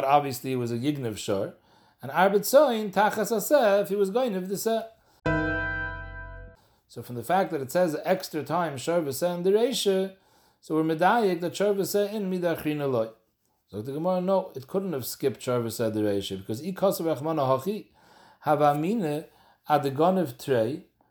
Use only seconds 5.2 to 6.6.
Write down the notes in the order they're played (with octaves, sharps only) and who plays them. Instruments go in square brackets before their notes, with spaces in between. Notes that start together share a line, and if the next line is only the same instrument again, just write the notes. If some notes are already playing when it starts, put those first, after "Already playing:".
[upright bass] F#1 E4 [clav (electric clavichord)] D#3 [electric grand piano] B4 E5 [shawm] G5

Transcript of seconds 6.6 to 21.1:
So from the fact that it says extra time Sharva Seh in the Reisha, so we're medayik that Sharva Seh in Midachin Eloi. So the Gemara, no, it couldn't have skipped Sharva said the Reisha because Ikos Rachmana Hachi Havamine Adegonev Trey